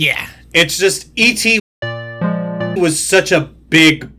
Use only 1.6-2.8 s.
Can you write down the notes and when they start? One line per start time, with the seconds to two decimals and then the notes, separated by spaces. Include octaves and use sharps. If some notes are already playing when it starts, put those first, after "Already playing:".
1.82 A#2 D5
2.21 F3 G#3
2.60 A#2 D5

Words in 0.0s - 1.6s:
Yeah. It's just ET